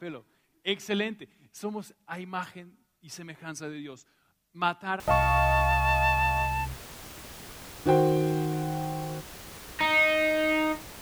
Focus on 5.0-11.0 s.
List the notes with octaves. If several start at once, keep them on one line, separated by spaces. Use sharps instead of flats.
C2 D#5 F5 A5 C#6
D#3 F#4 C5 G5
D#4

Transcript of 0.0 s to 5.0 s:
pelo. Excelente, somos a imagen y semejanza de Dios. Matar